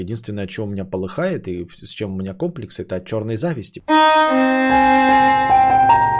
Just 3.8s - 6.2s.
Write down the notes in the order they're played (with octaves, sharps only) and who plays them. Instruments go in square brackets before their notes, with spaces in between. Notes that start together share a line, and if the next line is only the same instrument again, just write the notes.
[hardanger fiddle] D#4
C4
[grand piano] G#5
G#5
G5
G5
A#5